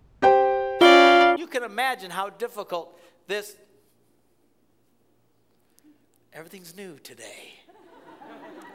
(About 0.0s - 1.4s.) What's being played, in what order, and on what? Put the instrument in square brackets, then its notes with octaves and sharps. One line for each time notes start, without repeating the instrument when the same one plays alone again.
[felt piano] G4 C5 G5
[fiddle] C#4 D5 [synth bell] F4 G7 [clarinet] F5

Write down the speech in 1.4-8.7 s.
you can imagine how difficult this everything's new today.